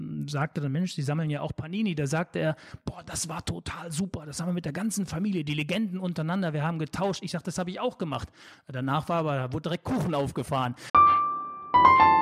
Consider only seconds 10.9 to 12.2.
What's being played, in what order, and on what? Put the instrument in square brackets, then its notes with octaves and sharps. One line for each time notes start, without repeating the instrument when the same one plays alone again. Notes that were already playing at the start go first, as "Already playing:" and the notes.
[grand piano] D6
B5
C6
A5